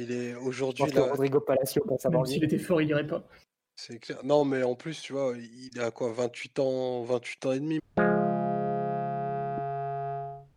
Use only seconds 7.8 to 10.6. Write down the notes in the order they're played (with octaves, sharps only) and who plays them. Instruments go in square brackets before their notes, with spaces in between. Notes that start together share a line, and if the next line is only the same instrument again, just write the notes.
[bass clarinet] C#3 [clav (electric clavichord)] F3 G#3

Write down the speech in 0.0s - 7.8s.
Il est aujourd'hui là. Rodrigo Palacio, s'il était fort, il irait pas. C'est clair. Non, mais en plus, tu vois, il a quoi 28 ans, 28 ans et demi